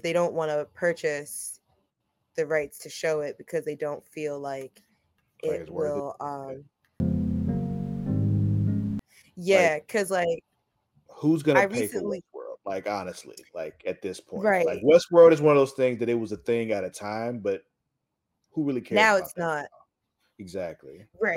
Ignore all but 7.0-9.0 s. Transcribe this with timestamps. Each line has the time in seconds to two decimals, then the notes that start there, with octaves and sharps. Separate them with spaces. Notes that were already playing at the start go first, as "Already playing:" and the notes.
Already playing: F2 C#3 F3 G#3 B3
7.47 C#3 F#3 A#3
8.06 G#2 D#3 G3 C4
8.65 F3 G#3 C#4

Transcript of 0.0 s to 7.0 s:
they don't want to purchase the rights to show it because they don't feel like it will, it. um,